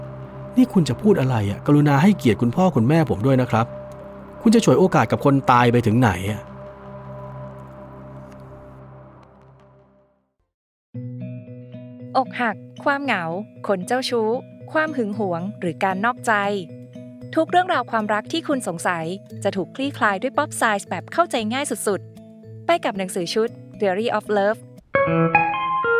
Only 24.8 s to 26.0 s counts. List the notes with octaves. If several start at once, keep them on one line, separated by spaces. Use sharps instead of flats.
C#5
E3
G#5
C6
A#4